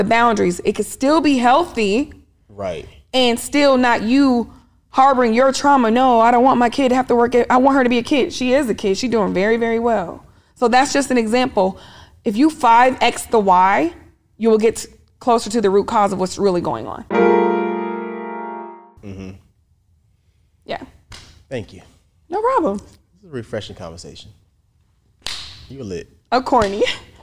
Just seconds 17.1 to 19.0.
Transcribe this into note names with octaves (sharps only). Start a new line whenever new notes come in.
G3 A3 F4 G#4 A#4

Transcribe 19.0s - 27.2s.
Mm-hmm. Yeah, Thank you. no problem. A refreshing conversation. You're lit. A corny.